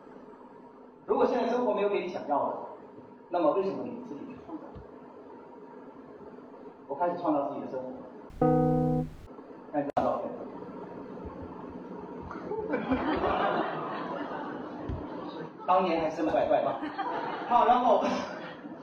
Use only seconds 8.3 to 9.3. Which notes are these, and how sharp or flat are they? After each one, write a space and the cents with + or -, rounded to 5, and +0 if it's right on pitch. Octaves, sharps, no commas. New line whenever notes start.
D#3 +0 B3 +20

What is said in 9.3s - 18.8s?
看这张照片。当年还是蛮怪怪吧。好，然后